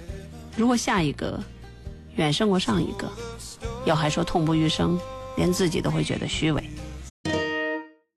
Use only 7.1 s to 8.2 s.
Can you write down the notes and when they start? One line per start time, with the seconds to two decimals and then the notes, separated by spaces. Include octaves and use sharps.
7.25 D#4
7.29 D#5
7.33 A#4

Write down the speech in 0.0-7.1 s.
如果下一个远胜过上一个，要还说痛不欲生，连自己都会觉得虚伪。